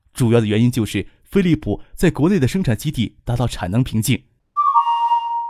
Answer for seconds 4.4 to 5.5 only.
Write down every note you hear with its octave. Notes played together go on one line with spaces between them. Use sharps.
D6
C#6
A#5